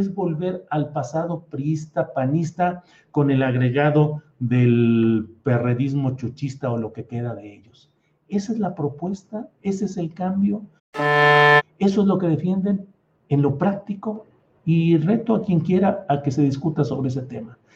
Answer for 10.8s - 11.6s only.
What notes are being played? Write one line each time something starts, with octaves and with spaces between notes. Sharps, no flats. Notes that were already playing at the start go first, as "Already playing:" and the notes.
D3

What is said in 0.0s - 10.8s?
es volver al pasado priista, panista, con el agregado del perredismo chuchista o lo que queda de ellos. Esa es la propuesta, ese es el cambio,